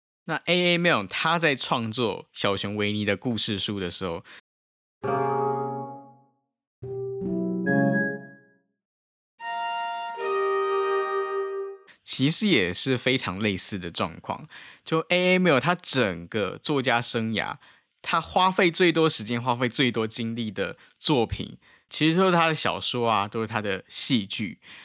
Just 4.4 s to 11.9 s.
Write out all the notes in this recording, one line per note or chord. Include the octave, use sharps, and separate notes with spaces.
C3 A#3 C#4 G#4
B2 G4
F#3 B3 E4
C#3 G3 G#3 G#6
F5 A#5
G4 A#4 D#5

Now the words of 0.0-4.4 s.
那 A A m i l n 他在创作小熊维尼的故事书的时候，